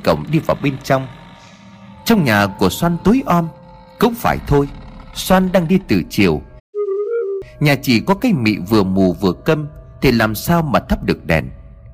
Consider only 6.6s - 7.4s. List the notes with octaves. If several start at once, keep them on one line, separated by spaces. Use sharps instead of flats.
G#4
G4
G#4
A#4
G4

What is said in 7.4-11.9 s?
Nhà chỉ có cái mị vừa mù vừa câm, Thì làm sao mà thắp được đèn?